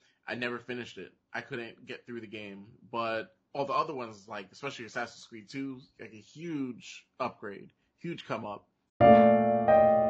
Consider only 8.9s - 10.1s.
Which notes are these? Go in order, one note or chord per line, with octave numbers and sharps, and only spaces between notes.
A#2 A3 D5 F5
D#5 G5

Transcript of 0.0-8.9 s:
I never finished it. I couldn't get through the game, but all the other ones, like, especially Assassin's Creed 2, like a huge upgrade, huge come up,